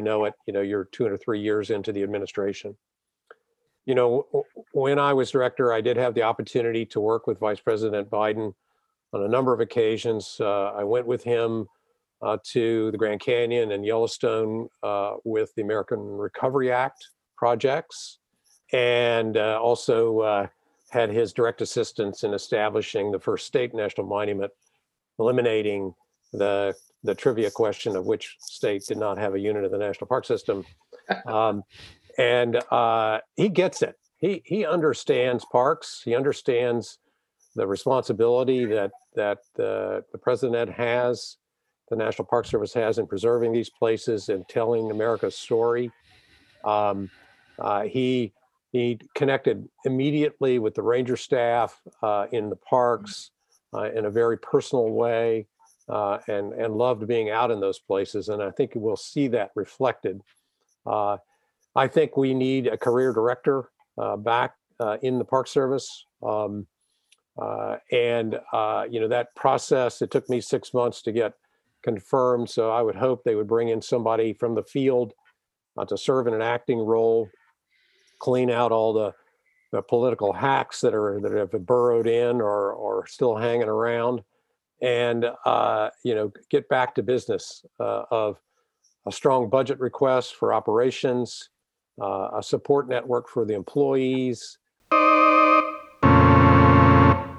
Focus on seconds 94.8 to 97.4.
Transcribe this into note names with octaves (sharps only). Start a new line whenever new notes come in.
D#4 C5 D5 D#5
F2 A#2 C#3 A3 C4 C#4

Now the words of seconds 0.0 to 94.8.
know it you know you're two or three years into the administration you know when i was director i did have the opportunity to work with vice president biden on a number of occasions i went with him uh, to the grand canyon and yellowstone uh, with the american recovery act projects and uh, also uh, had his direct assistance in establishing the first state national monument eliminating the the trivia question of which state did not have a unit of the national park system. Um, and uh, he gets it. He he understands parks. He understands the responsibility that that uh, the president has, the National Park Service has in preserving these places and telling America's story. Um, uh, he he connected immediately with the ranger staff uh, in the parks uh, in a very personal way uh, and, and loved being out in those places. And I think we'll see that reflected. Uh, I think we need a career director uh, back in the Park Service. Um, and, you know, that process, it took me six months to get confirmed. So I would hope they would bring in somebody from the field to serve in an acting role, clean out all the the political hacks that are that have burrowed in or or still hanging around, and uh, you know get back to business uh, of a strong budget request for operations, uh, a support network for the employees